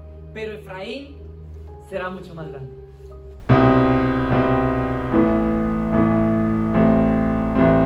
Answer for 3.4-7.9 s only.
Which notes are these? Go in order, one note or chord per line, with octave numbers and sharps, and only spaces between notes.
C2 B2 G3 C4
C2 B2 G3 C4
A1 A2 E3 B3
A1 A2 E3 B3
A1 A2 G3 C4
A1 A2 G3 C4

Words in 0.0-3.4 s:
pero Efraín será mucho más grande.